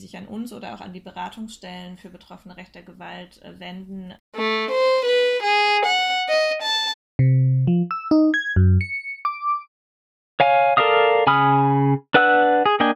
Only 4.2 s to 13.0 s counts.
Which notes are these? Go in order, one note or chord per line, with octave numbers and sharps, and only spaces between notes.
A3
C5
B4
G#4
F#5
D#5
A5
C3
F3
E6
D#4
G#6
F#2
C#7
D6
C#5 F5 G#5
A4 A#4 D5 F5 D#6
C#3 G#5 B5 D#6 F6
D4 B4 F#5 E6 F#6
G#4
A#3 D4 D#5 G5 G#5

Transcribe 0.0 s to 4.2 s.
sich an uns oder auch an die Beratungsstellen für Betroffene rechter Gewalt äh, wenden,